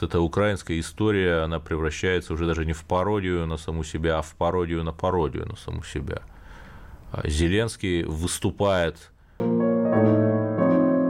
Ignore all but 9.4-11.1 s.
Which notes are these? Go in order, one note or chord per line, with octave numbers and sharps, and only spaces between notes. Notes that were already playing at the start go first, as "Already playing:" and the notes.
Already playing: A#2 F3 A#3 C5
C#5
D#5
A2 A3 D#4 C#5
F3 C4 D#4 C#5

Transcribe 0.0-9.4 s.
эта украинская история, она превращается уже даже не в пародию на саму себя, а в пародию на пародию на саму себя– Зеленский выступает